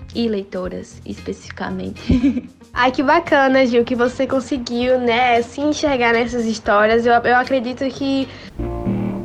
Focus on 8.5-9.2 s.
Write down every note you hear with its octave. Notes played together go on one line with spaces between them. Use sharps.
A#1 D4 F4
A#2 G3